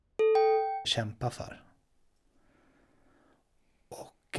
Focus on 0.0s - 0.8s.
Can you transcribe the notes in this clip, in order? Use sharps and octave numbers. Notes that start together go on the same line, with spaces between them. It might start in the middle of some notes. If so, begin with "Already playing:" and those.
A4
G5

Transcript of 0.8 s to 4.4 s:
kämpa för. Och